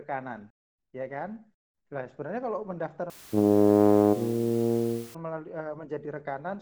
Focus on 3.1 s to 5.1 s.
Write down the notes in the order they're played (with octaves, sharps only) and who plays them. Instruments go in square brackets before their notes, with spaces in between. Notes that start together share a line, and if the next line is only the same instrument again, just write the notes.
[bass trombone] G#2
A#2